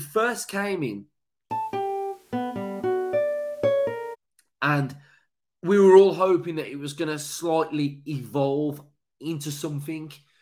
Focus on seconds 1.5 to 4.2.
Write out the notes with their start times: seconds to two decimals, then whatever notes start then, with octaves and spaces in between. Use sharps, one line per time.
1.51 A5
1.73 G4
2.33 B3
2.56 G3
2.83 F#4
3.13 D5
3.63 C#5
3.87 A#4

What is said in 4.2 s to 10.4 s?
and we were all hoping that it was going to slightly evolve into something,